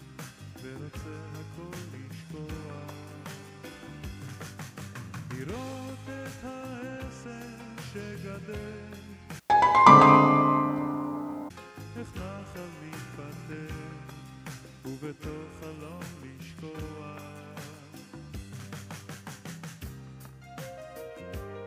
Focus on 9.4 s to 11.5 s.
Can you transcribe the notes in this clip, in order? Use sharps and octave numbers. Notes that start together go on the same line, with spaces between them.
G#5
B5
C6
D3 G#3 C4 B5 D6
C6 D#6